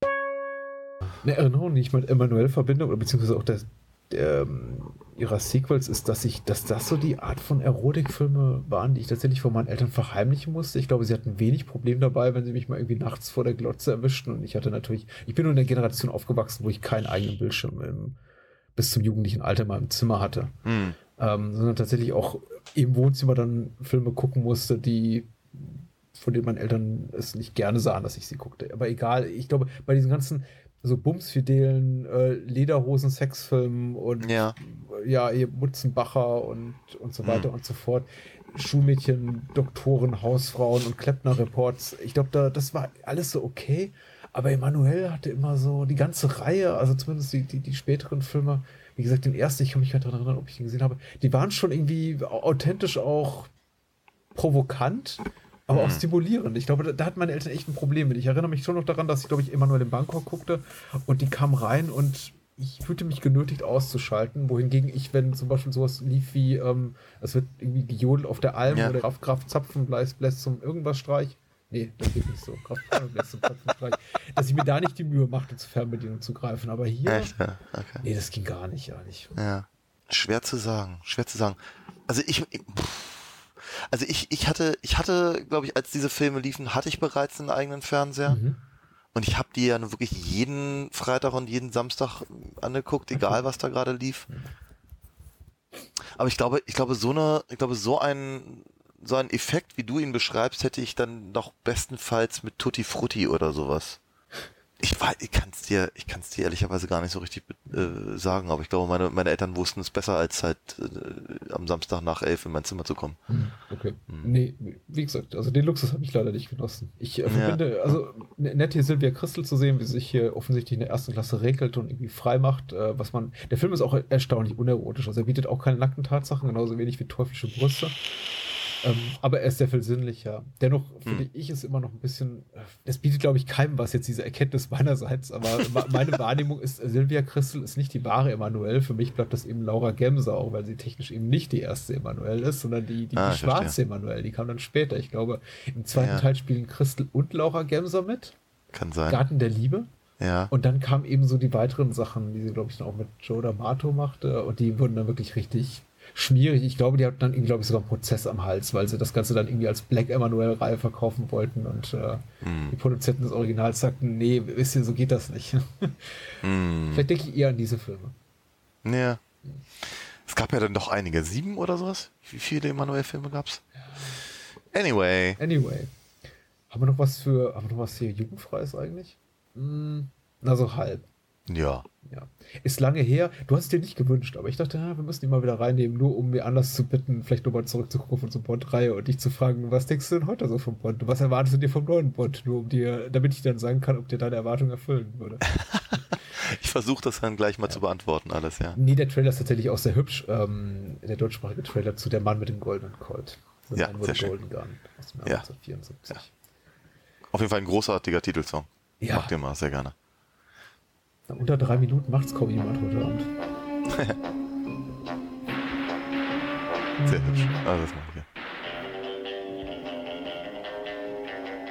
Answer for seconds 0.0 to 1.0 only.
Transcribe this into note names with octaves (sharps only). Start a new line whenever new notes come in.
C#5